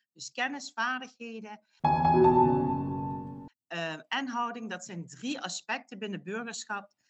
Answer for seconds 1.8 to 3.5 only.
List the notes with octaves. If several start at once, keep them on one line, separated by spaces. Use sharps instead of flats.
E2 G#5
G#5
B2
A5
F#1